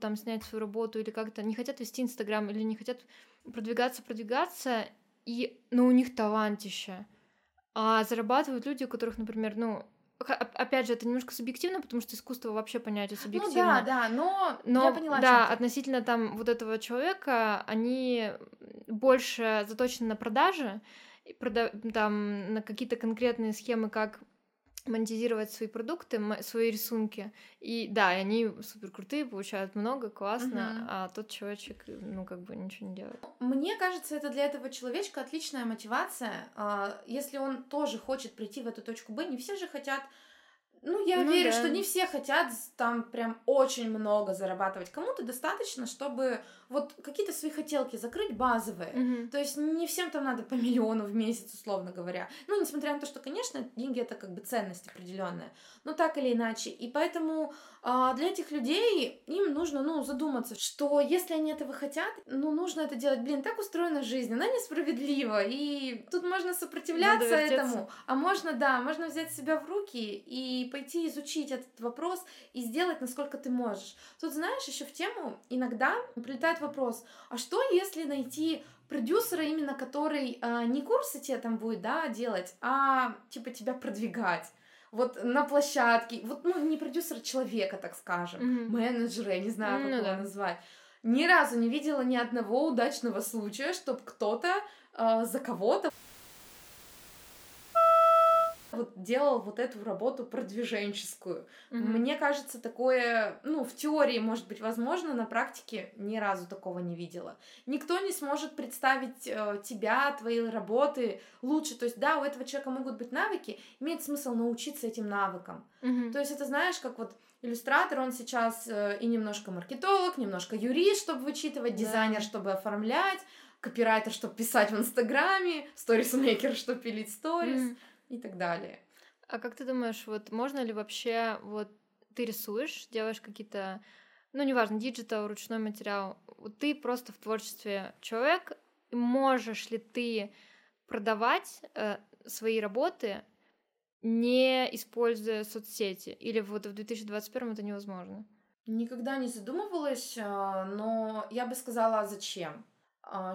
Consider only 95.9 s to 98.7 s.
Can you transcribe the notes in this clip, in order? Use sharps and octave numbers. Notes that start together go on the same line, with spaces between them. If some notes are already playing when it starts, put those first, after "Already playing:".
E5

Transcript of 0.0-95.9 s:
там снять свою работу или как-то не хотят вести Инстаграм или не хотят продвигаться, продвигаться, и, ну, у них талантище. А зарабатывают люди, у которых, например, ну, опять же, это немножко субъективно, потому что искусство вообще понятие субъективно. Ну да, да, но, но я поняла, да, относительно там вот этого человека, они больше заточены на продажи, там на какие-то конкретные схемы, как монетизировать свои продукты, свои рисунки. И да, они супер крутые, получают много, классно, uh-huh. а тот человечек, ну, как бы ничего не делает. Мне кажется, это для этого человечка отличная мотивация. А, если он тоже хочет прийти в эту точку Б, не все же хотят ну, я ну, верю, да. что не все хотят там прям очень много зарабатывать. Кому-то достаточно, чтобы вот какие-то свои хотелки закрыть базовые. Угу. То есть не всем там надо по миллиону в месяц, условно говоря. Ну, несмотря на то, что, конечно, деньги это как бы ценность определенная. Но так или иначе. И поэтому а, для этих людей им нужно, ну, задуматься, что если они этого хотят, ну, нужно это делать. Блин, так устроена жизнь, она несправедлива. И тут можно сопротивляться этому. А можно, да, можно взять себя в руки и пойти изучить этот вопрос и сделать, насколько ты можешь. Тут, знаешь, еще в тему иногда прилетает вопрос, а что если найти продюсера именно, который э, не курсы тебе там будет, да, делать, а типа тебя продвигать вот на площадке, вот, ну, не продюсера человека, так скажем, mm-hmm. менеджера, я не знаю, как mm-hmm. его назвать. Ни разу не видела ни одного удачного случая, чтобы кто-то э, за кого-то